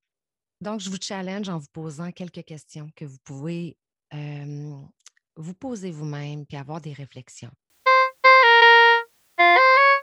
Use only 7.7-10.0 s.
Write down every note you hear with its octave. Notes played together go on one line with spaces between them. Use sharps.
C5
C5
A#4
A#4
F4
C5
C#5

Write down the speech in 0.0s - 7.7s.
Donc, je vous challenge en vous posant quelques questions que vous pouvez euh, vous poser vous-même puis avoir des réflexions.